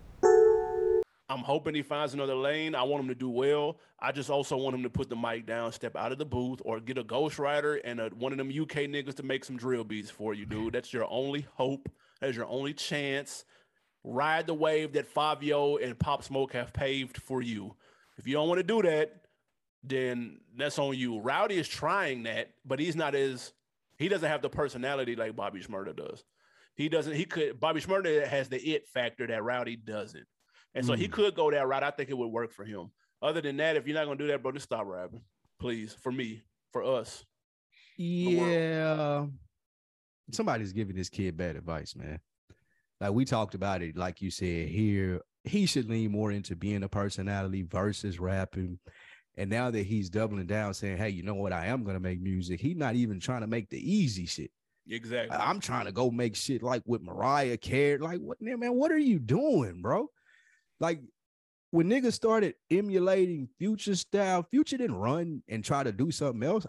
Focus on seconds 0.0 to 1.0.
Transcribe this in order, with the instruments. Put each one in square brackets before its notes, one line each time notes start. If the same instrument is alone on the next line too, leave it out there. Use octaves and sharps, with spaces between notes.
[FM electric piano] F#4 G#4 A4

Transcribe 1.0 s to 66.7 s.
I'm hoping he finds another lane. I want him to do well. I just also want him to put the mic down, step out of the booth, or get a ghostwriter and a, one of them UK niggas to make some drill beats for you, dude. That's your only hope. That's your only chance. Ride the wave that Fivio and Pop Smoke have paved for you. If you don't want to do that, then that's on you. Rowdy is trying that, but he's not as he doesn't have the personality like Bobby Shmurda does. He doesn't. He could. Bobby Shmurda has the it factor that Rowdy doesn't. And so mm. he could go that route. I think it would work for him. Other than that, if you're not gonna do that, bro, just stop rapping, please. For me, for us. Yeah. Somebody's giving this kid bad advice, man. Like we talked about it, like you said here, he should lean more into being a personality versus rapping. And now that he's doubling down, saying, "Hey, you know what? I am gonna make music." He's not even trying to make the easy shit. Exactly. I'm trying to go make shit like with Mariah Carey. Like, what man? What are you doing, bro? Like when niggas started emulating future style, future didn't run and try to do something else.